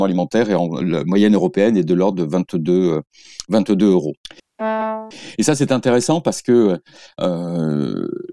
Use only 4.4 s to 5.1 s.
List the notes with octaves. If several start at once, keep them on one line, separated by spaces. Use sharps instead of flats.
A3